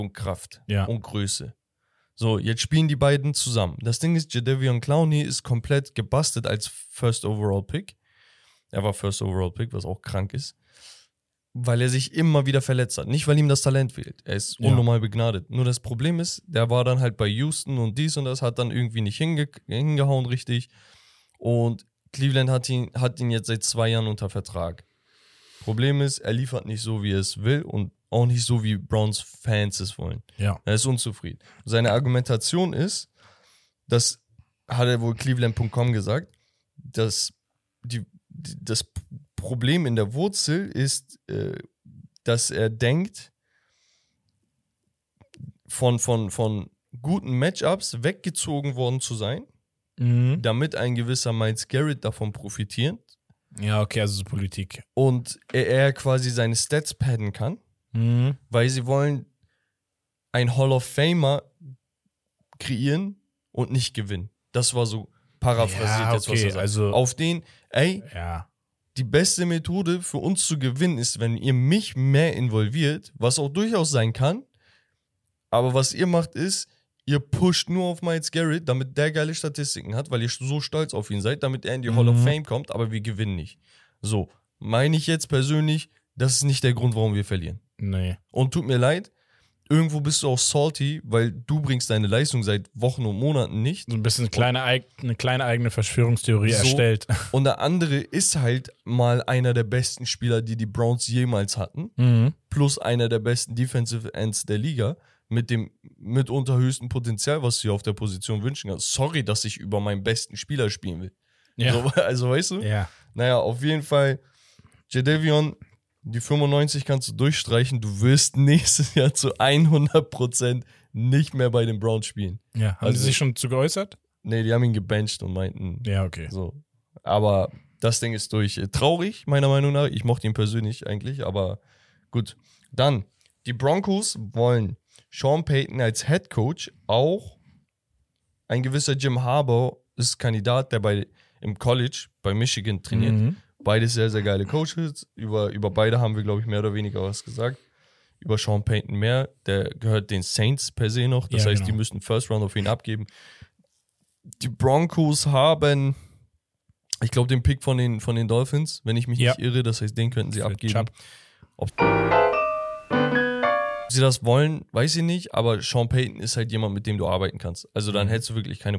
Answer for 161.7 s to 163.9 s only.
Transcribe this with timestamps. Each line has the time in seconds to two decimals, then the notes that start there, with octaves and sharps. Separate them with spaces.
161.78 G#1 E3 G4 A#4 A#5 D7
162.11 G#4 B4 C5 E5 F5 A5
162.32 D#5 D6 E7
162.90 D3 B3 C4
163.11 B3 G#6
163.43 D5 F5 C#6